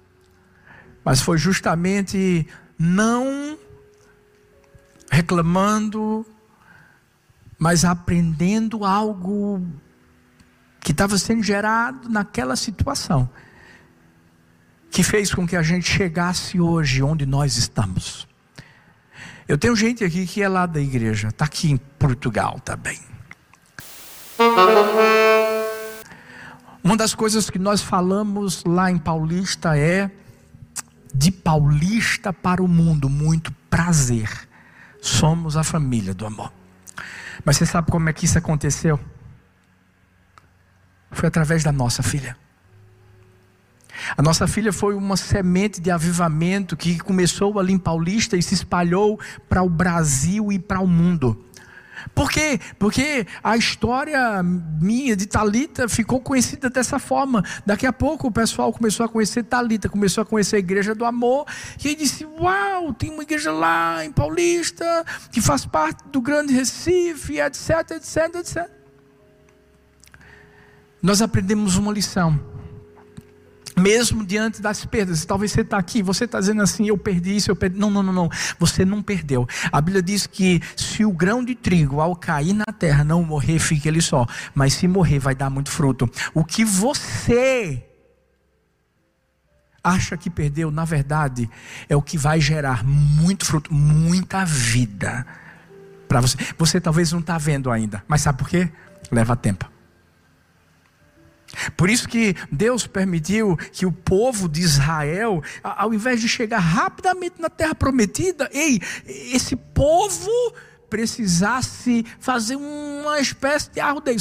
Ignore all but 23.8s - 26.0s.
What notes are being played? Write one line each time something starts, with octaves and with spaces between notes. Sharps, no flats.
A#3
F#3
A3
G#3
A3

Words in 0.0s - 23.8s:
Mas foi justamente não reclamando, mas aprendendo algo que estava sendo gerado naquela situação, que fez com que a gente chegasse hoje onde nós estamos. Eu tenho gente aqui que é lá da igreja, está aqui em Portugal também.